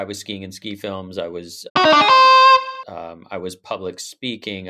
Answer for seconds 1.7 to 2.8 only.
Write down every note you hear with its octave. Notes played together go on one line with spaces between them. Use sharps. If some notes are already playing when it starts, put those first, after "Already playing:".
F#4
D#4
D4
G#4
C5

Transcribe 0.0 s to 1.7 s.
was skiing in ski films. I was,